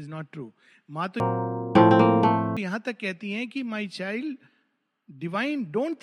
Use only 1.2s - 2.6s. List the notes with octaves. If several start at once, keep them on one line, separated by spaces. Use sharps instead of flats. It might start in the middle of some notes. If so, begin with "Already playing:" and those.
Already playing: A#2 F#3 A#3 C4
A2 F3 C4
C4
A#3
A3